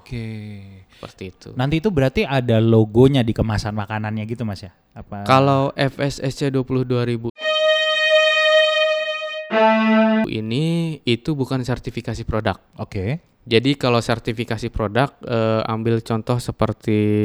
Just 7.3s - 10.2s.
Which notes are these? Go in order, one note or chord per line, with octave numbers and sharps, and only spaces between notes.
D#5
A3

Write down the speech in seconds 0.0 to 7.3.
Oke. Seperti itu. Nanti itu berarti ada logonya di kemasan makanannya gitu Mas ya? Apa? Kalau FSSC 22000